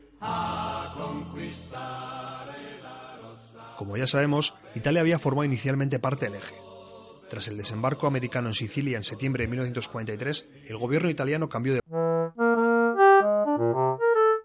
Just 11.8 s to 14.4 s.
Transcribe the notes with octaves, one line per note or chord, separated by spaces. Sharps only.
E3
A#3
A#3
G4
G#3
D4
A#2
C3
A#4
A4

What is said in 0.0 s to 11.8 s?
a conquistare la rossa. Como ya sabemos, Italia había formado inicialmente parte del eje. Tras el desembarco americano en Sicilia en septiembre de 1943, el gobierno italiano cambió de